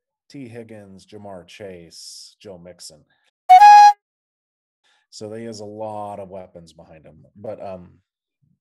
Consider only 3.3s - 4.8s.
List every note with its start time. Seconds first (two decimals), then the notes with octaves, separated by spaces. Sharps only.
3.50 F#5
3.60 G#5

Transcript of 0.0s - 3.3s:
Tee Higgins, Ja'Marr Chase, Joe Mixon.